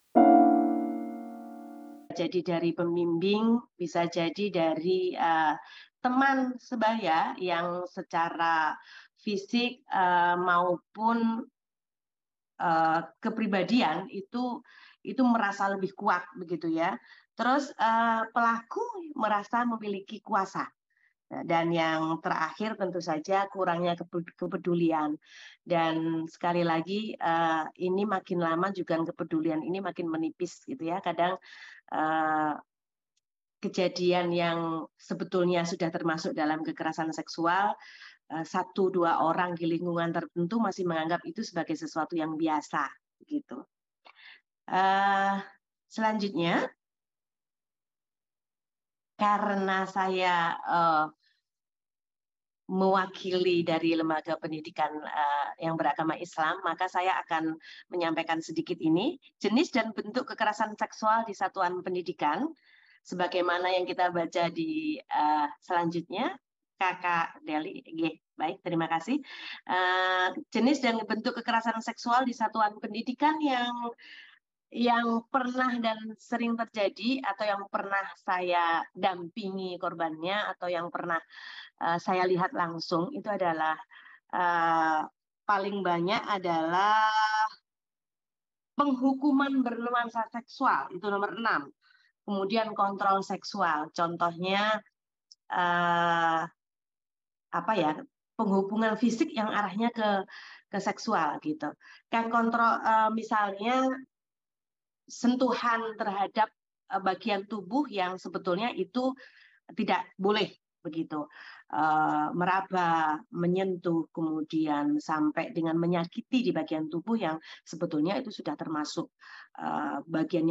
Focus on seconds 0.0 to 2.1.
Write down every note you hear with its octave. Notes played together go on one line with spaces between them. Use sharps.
A#3 C#4 D4 E4 F5 F#5